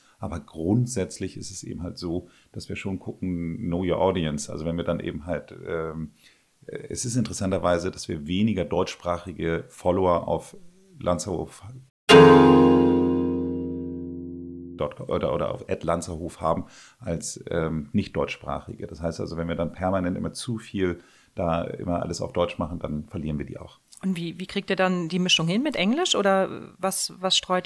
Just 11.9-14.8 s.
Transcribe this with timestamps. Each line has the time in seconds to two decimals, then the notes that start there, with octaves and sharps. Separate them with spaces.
12.09 F2 D#3 G#3 F5 G#5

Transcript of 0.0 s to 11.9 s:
Aber grundsätzlich ist es eben halt so, dass wir schon gucken, know your audience. Also wenn wir dann eben halt, ähm, es ist interessanterweise, dass wir weniger deutschsprachige Follower auf Lanzerhof